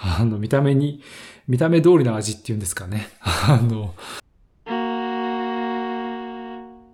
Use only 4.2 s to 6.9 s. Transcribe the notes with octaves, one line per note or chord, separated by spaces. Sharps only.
A#3 F#4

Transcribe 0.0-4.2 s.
あの、見た目に、見た目通りの味っていうんですかね。あの、